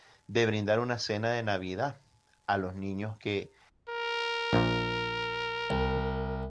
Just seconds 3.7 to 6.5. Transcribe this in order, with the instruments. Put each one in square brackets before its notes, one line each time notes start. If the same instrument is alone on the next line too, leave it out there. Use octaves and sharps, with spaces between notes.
[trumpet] A#4
[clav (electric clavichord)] A#1 A#2
[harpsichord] C2